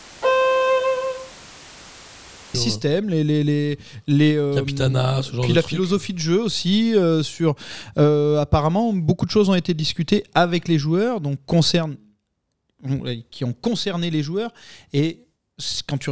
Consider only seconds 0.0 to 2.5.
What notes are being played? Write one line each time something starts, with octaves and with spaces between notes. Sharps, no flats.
C5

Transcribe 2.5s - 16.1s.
sur systèmes, les les les les euh, Capitana, ce genre puis de la philosophie de jeu aussi. euh, sur euh, apparemment, beaucoup de choses ont été discutées avec les joueurs, donc concerne qui ont concerné les joueurs et quand tu